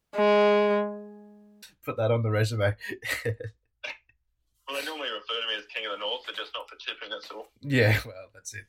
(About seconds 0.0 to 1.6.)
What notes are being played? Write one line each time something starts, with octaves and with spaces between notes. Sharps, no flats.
G#3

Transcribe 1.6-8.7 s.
put that on the resume. Well, they normally refer to me as King of the North, but just not for tipping, that's all. Yeah, well, that's it.